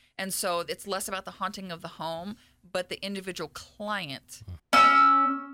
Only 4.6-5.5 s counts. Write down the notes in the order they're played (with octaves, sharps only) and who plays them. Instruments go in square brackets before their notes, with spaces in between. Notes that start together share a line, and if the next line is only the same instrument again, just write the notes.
[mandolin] C#4 E6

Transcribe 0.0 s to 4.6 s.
And so it's less about the haunting of the home, but the individual client